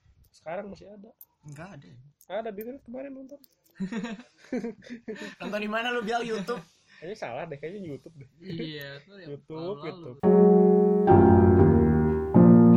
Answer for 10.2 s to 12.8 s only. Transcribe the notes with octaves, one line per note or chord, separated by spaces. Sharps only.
F#3 G#3
A1 F#2 F4 G5
D#2
A#2 F3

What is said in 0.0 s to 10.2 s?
sekarang masih ada Enggak ada. ada di kemarin nonton Nonton di mana lu bilang YouTube? Kayaknya salah deh kayaknya YouTube deh iya tuh yang YouTube, lalu YouTube.